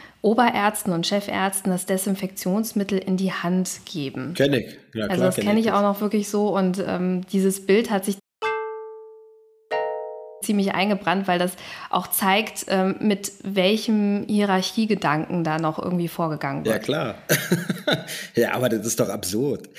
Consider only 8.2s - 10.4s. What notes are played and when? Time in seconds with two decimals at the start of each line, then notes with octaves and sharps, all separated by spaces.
8.42 A4 A5 D6 G6 C7 E7
9.71 A4 B4 D#5 F5 G5 A#5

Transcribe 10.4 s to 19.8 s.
ziemlich eingebrannt, weil das auch zeigt, ähm, mit welchem Hierarchiegedanken da noch irgendwie vorgegangen wird. Ja klar. ja, aber das ist doch absurd.